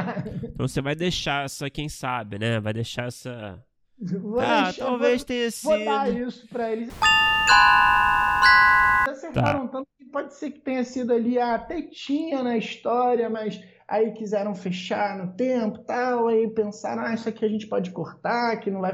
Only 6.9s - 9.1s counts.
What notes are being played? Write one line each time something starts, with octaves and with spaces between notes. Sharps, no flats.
A5 D#6 A6 F7
G#5 B5 C6 F#6 G#6 E7
C6 F#6 G#6 B6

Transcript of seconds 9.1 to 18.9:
Acertaram tá. tanto pode ser que tenha sido ali a tetinha na história, mas aí quiseram fechar no tempo tal, aí pensaram, ah, isso aqui a gente pode cortar, que não vai